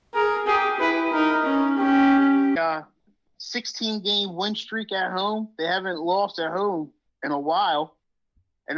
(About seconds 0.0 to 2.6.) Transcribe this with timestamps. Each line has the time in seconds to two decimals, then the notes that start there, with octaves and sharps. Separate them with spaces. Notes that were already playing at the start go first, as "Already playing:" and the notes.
0.14 G#4 A#4
0.47 G4 G#4
0.80 E4 B4
1.12 D#4 A#4
1.45 C#4
1.78 C#4 G4